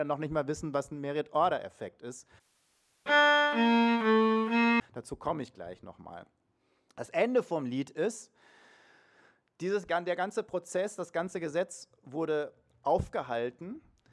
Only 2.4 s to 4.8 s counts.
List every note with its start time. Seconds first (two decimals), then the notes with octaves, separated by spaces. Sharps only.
3.07 D4
3.55 A#3
4.03 A3
4.49 A#3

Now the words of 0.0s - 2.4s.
noch nicht mal wissen, was ein Merit-Order-Effekt ist.